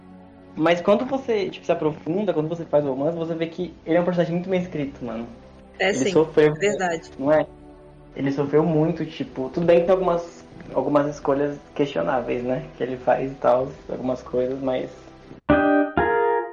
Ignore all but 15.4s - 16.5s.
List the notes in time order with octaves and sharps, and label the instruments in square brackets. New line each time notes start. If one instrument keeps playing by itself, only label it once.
[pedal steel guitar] D4 G4 D#5 G5
F4 G#4 A#4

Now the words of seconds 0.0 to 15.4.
Mas quando você tipo, se aprofunda, quando você faz o romance, você vê que ele é um personagem muito bem escrito, mano. É ele sim, sofreu, verdade. não é? Ele sofreu muito, tipo, tudo bem que tem algumas, algumas escolhas questionáveis, né? Que ele faz e tal, algumas coisas, mas